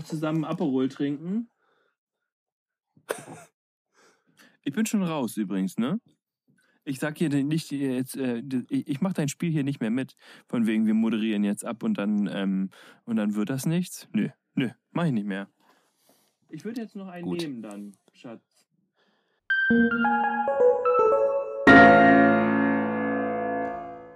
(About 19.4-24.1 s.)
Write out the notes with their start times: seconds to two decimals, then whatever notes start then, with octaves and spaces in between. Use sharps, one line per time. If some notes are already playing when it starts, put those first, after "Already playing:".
19.50 G6
19.70 A#3
19.91 F6
20.05 G#5
20.24 G#5
20.48 C#5
20.60 B4
20.85 E6
20.99 A4
21.12 C#5
21.67 A1 C#4 F4 F6 A#6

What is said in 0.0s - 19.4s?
zusammen Aperol trinken? Ich bin schon raus übrigens, ne? Ich sag hier nicht jetzt, äh, ich ich mach dein Spiel hier nicht mehr mit, von wegen wir moderieren jetzt ab und dann ähm, und dann wird das nichts. Nö, nö, mach ich nicht mehr. Ich würde jetzt noch einen Gut. nehmen dann, Schatz.